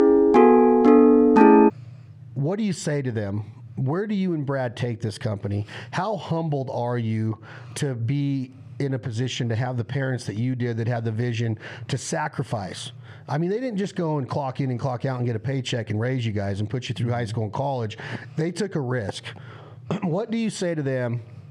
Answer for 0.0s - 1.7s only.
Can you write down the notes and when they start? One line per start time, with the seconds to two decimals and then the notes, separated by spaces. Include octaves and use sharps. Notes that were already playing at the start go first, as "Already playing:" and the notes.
Already playing: C#4 E4 G#4
0.34 B3 F#4 A4 G#5
0.85 B3 D4 A4
1.36 A3 C#4 E4 G#4 A5